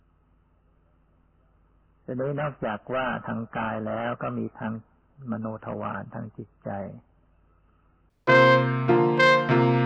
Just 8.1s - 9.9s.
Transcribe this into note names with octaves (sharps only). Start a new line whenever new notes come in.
C3 A#3 F4 C5
D3 F3 A#3 F4
C5
C3 A#3 F4